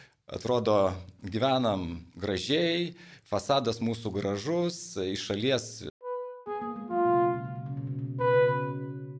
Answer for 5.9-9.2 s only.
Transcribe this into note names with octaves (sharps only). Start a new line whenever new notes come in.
B4
B3 G#4
A#3
G#3
F#3 F4
B2
C#3
B2
C#3
B2
C#3
B2
C#3
B2
B2 B4
C#3
C#3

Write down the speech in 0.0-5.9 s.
atrodo gyvenam gražiai, fasadas mūsų gražus, iš šalies